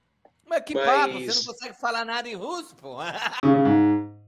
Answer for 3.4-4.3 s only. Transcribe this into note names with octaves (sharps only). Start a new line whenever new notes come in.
C#3
C#3
G#2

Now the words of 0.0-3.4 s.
Mas que mas... papo, você não consegue falar nada em russo, pô.